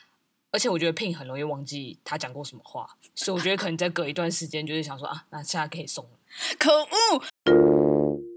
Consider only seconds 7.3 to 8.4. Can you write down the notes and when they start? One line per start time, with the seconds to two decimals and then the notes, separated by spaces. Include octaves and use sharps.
7.47 D2 F4 A#4